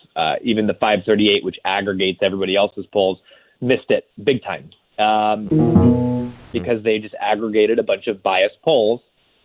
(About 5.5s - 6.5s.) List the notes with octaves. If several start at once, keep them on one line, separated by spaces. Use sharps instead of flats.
D#3
A#2
E3
F#2
B2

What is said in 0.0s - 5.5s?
Uh, even the 538, which aggregates everybody else's polls, missed it big time um, mm-hmm.